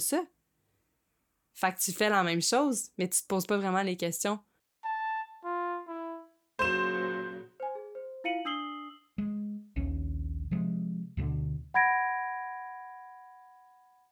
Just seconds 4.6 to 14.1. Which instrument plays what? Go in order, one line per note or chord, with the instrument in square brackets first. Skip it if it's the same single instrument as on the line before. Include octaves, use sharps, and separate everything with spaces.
[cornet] A5
F4
E4
[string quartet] A#2 C#3 F#3 [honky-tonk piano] C5 E7
[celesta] C5 G#5
G#4
C5
E4 F4 F5 C#7 D#7 F#7
D4 D#6 E6 C7 F#7 G7
[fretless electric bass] G#3
A#1 D#2 C#4
C3 F3 G#3
D2 B2 D3
[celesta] F#5 B5 G#6 A#6 D7